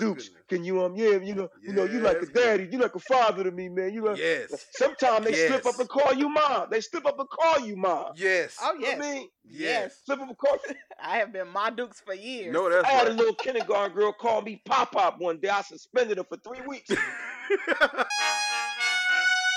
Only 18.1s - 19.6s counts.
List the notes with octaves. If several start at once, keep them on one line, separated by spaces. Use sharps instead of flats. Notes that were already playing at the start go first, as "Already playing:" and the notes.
Already playing: G#5
A#3 D#4 F#4
A#3 F4
A#3 F4 F#5
C4 F4 F#5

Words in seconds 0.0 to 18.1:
Dukes, can you, um, yeah, you know, yes, you know, you like a daddy, you like a father to me, man. You like, yes. Sometimes they yes. slip up and call you mom. They slip up and call you mom. Yes. Oh yes. You know I mean, yes. Slip up and call. I have been my Dukes for years. No, that's I had right. a little kindergarten girl call me Pop Pop one day. I suspended her for three weeks.